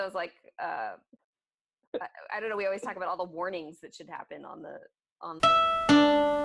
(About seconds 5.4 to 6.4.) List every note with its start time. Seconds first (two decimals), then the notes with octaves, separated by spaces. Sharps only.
5.43 E5
5.89 D4